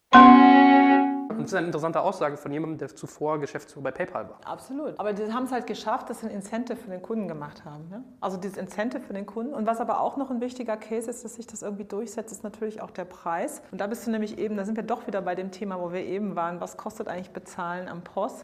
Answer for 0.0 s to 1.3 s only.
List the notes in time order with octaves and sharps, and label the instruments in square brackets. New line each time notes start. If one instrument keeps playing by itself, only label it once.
[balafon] B3 C6 [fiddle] C#4 F#4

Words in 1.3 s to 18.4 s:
Und das ist eine interessante Aussage von jemandem, der zuvor Geschäftsführer bei PayPal war. Absolut. Aber die haben es halt geschafft, dass sie ein Incentive für den Kunden gemacht haben. Ja? Also dieses Incentive für den Kunden. Und was aber auch noch ein wichtiger Case ist, dass sich das irgendwie durchsetzt, ist natürlich auch der Preis. Und da bist du nämlich eben, da sind wir doch wieder bei dem Thema, wo wir eben waren, was kostet eigentlich Bezahlen am Post?